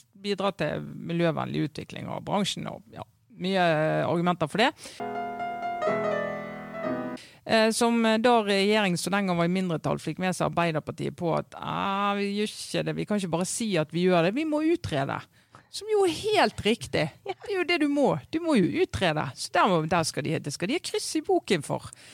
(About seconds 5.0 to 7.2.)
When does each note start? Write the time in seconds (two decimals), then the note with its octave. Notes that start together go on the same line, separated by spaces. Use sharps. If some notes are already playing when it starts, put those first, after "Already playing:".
Already playing: B2 G#3 B3 F5
5.15 F5
5.39 F5
5.62 F5
5.82 D#5
5.86 E2 B2 G#3 E5
6.04 D#5
6.11 D5
6.74 E5
6.83 F2 C3 E3 G3 B3 D#5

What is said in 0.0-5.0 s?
bidra til miljøvennlig utvikling av bransjen. og ja, Mye argumenter for det.